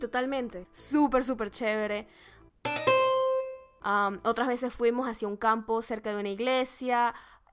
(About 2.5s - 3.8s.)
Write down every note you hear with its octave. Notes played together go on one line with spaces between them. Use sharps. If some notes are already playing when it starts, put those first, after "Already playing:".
D4
D#4
C5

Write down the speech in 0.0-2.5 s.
totalmente. Súper, súper chévere.